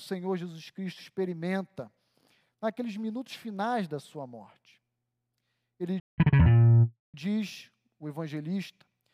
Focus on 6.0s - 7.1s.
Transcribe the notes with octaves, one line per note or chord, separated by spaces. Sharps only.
E3
D3
C#3
E2
A#2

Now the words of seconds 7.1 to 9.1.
diz, o evangelista,